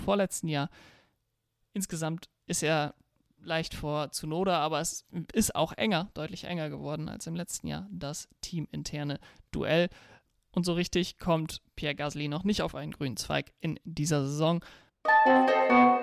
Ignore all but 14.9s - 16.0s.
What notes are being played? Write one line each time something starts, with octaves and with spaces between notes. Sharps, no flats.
D#5 A5
C4 F#4
A4 C5 D#5
B3 F#4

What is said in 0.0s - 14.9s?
vorletzten Jahr. Insgesamt ist er leicht vor Zunoda, aber es ist auch enger, deutlich enger geworden als im letzten Jahr, das teaminterne Duell. Und so richtig kommt Pierre Gasly noch nicht auf einen grünen Zweig in dieser Saison.